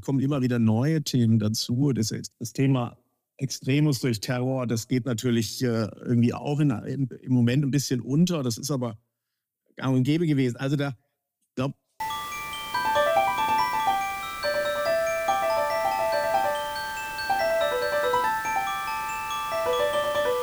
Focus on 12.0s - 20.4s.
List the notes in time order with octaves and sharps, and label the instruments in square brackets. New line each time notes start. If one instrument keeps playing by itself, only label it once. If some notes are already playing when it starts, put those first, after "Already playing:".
Already playing: [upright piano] A5 [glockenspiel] B6
[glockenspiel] D6
D7
G7
[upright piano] B5 [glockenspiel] G6
[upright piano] A5
[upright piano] D5 [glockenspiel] D6
[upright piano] E5
[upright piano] G5 [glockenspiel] D7
[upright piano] B5
[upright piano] A5 [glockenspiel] D6
[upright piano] A5
[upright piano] B5 [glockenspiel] B6
[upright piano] A5
[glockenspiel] D6
[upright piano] G5
[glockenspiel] D7
E6
[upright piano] D5 [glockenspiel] G6
[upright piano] D5
[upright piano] D5 [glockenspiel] E6
[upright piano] D5
[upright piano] E5 [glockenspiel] A6
[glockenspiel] D7
[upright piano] G5 [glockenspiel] D6
[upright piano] E5
[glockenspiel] A5
[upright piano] D5
[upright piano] E5 [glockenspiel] B6
[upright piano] G5
[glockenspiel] A5
[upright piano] E5
[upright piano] D5 [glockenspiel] G6
[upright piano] E5
[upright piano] G5 [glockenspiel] A5
[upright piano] D5
[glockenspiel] G7
G6
E7
G6
[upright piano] G5
[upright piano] E5 [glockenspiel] B6
[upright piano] E5
[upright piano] D5 [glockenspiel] E6
[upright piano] B4
[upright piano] D5 [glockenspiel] G6
[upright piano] D5
[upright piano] B4 [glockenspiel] E6
[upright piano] B5
[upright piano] A5 [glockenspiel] A6
[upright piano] A5 [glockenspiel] D7
[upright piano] G5
[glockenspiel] D6
A5
E7
D6
[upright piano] E5 [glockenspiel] B6
[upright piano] B4
[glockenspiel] D6
[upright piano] D5
[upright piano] D5 [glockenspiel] G7
[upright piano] D5
[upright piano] D5 [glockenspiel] D6
[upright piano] B4